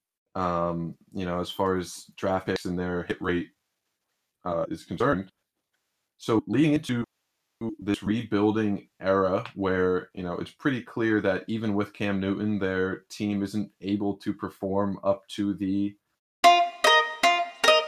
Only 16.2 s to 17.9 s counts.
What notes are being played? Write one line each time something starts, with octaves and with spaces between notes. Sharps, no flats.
F4
A#4 D#5
F4
A#4 D#5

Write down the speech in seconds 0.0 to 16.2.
Um, you know, as far as draft picks and their hit rate uh, is concerned. So leading into this rebuilding era where you know it's pretty clear that even with Cam Newton, their team isn't able to perform up to the